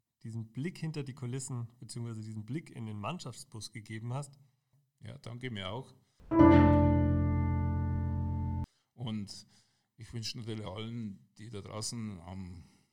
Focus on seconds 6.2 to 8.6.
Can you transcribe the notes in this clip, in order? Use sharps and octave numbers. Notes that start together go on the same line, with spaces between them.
E4
G1 F2 C3 F3 A3 D4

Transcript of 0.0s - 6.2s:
diesen Blick hinter die Kulissen bzw. diesen Blick in den Mannschaftsbus gegeben hast. Ja, danke mir auch.